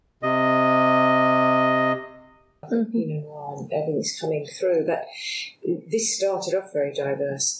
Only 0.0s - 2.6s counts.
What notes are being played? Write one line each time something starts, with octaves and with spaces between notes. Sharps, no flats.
C3 D#5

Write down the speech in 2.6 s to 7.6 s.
I think Pinot Noir and everything's coming through, but this started off very diverse.